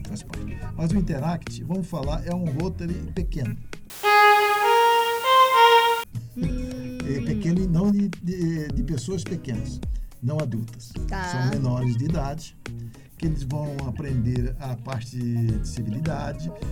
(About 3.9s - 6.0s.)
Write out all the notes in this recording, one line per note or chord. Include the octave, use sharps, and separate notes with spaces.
G#4
A#4
C5
A#4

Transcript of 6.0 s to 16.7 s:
Hum. É pequeno e não de, de, de pessoas pequenas, não adultas. Tá. São menores de idade que eles vão aprender a parte de civilidade,